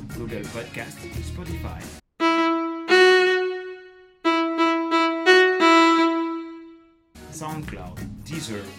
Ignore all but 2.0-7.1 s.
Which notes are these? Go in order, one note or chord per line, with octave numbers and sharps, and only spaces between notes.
E4
F#4
E4
E4
E4
F#4
E4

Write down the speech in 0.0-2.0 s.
Google Podcast, Spotify,